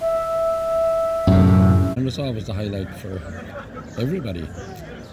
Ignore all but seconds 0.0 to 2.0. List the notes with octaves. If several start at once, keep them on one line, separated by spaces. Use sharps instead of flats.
E5
F#2 A2 C3